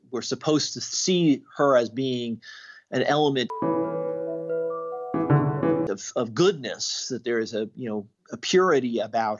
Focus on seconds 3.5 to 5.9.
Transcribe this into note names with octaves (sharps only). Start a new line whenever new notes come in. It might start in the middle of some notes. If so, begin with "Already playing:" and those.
Already playing: A4 B5
E3 C#5
B4
B4
E5
B4
D6
F#5
E3 G#4
D3
C#6
C#5
E3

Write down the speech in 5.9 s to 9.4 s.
of of goodness. That there is a you know a purity about